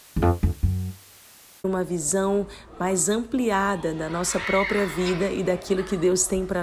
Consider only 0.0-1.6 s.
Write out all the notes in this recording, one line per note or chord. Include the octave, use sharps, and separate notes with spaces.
E2
F2
F2
F#2